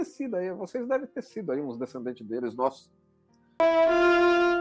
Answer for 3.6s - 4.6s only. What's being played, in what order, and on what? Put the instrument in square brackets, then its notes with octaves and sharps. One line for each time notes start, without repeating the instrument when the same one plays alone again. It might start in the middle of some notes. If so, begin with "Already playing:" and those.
Already playing: [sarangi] E4
F4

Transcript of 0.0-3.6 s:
sido aí, vocês devem ter sido aí uns descendentes deles, nossos.